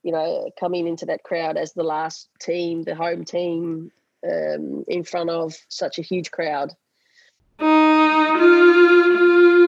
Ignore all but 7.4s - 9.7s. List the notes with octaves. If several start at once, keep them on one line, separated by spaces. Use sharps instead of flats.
D#4
F4
F4